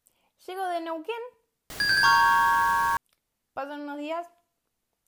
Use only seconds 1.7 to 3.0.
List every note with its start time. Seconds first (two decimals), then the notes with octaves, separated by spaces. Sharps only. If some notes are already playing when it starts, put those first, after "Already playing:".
1.80 G#6
1.89 G6
1.97 G#6
2.03 A#5 C#6 F6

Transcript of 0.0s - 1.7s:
llego de Neuquén,